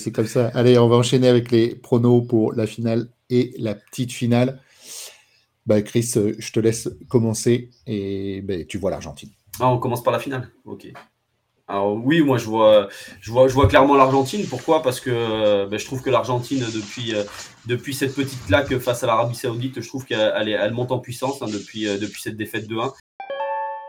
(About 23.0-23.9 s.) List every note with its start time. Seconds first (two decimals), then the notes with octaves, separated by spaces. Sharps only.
23.20 G5
23.30 C#5
23.40 A5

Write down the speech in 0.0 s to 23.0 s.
C'est comme ça. Allez, on va enchaîner avec les pronos pour la finale et la petite finale. Bah, Chris, je te laisse commencer et bah, tu vois l'Argentine. Ah, on commence par la finale. Ok. Alors oui, moi je vois, je vois, je vois clairement l'Argentine. Pourquoi? Parce que euh, ben, je trouve que l'Argentine depuis euh, depuis cette petite claque face à l'Arabie Saoudite, je trouve qu'elle elle monte en puissance hein, depuis euh, depuis cette défaite de 1.